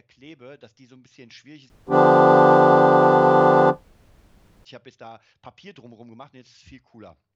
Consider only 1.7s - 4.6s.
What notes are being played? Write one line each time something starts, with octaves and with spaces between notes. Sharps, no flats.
D3 F3 B3 D4 G4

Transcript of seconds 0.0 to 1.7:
Klebe, dass die so ein bisschen schwierig ist.